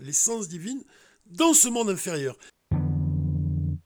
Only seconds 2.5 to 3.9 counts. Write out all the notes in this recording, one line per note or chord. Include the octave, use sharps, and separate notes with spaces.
F2 D3 E3 B3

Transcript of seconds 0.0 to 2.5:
l'essence divine, dans ce monde inférieur.